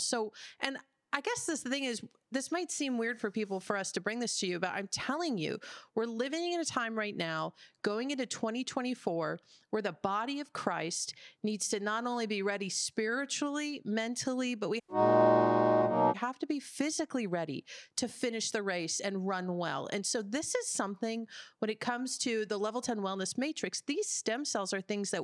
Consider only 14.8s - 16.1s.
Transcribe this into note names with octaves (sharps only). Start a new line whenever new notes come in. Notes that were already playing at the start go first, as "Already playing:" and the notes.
A#2 G#3 D#4 F#4
B2 F#3 A#3 D#4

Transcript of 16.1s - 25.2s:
have to be physically ready to finish the race and run well. And so, this is something when it comes to the level 10 wellness matrix, these stem cells are things that